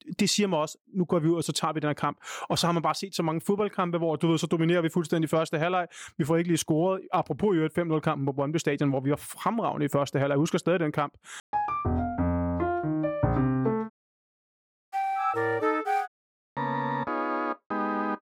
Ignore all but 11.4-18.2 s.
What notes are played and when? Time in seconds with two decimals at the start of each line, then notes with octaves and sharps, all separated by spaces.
11.53 G#5
11.68 D6
11.85 E1
11.98 F5
12.18 F2
12.60 F4
12.83 D#3
13.03 D5
13.23 A#1
13.36 C3
13.65 A3
14.93 G5
15.17 G#5 D6 E6
15.35 A2 A#4 D5
15.61 D#4 A4
15.85 G#4 F#5 G5
16.57 C#3 A#3 B3 A5 A#5
17.07 B3 D#4 F4 G#4 C#5
17.70 G#3 B3 D#4 G4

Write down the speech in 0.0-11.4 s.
det siger mig også, nu går vi ud, og så tager vi den her kamp. Og så har man bare set så mange fodboldkampe, hvor du ved, så dominerer vi fuldstændig første halvleg. Vi får ikke lige scoret. Apropos i 5-0-kampen på Brøndby Stadion, hvor vi var fremragende i første halvleg. Jeg husker stadig den kamp.